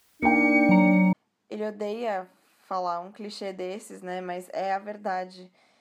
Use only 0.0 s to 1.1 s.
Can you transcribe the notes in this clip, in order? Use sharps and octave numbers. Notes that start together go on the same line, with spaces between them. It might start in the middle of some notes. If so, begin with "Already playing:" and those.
A#3 D4 D#4 G5 C#7
F#3 A#5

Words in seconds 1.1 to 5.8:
ele odeia falar um clichê desses, né? Mas é a verdade.